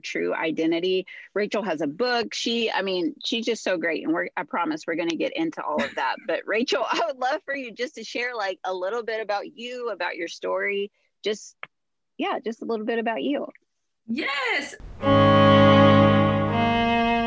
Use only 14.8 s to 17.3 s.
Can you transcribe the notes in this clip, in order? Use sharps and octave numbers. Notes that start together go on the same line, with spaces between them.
G#2 D#3 G#3 C#4
A#3